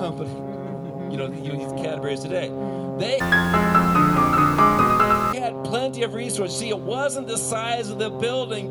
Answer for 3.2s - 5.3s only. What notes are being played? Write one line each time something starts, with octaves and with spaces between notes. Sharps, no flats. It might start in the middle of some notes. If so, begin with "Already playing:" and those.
Already playing: F2 A6
F2 G#6
G#3 E6
F2 E6
D3 D#6
F2 D6
E6
D3 D#6
G#3 D6
B2 D#6
D#6
G#3 E6
E6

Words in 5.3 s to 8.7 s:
had plenty of resources. See, it wasn't the size of the building,